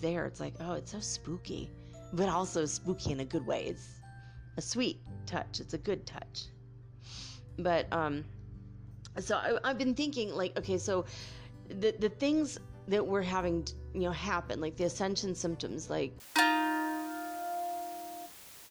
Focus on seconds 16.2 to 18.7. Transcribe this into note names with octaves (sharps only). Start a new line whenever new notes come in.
D#4 F4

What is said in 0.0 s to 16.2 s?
there. It's like, oh, it's so spooky, but also spooky in a good way. It's a sweet touch. It's a good touch. But um so I, I've been thinking, like, okay, so the the things that we're having you know happen like the ascension symptoms like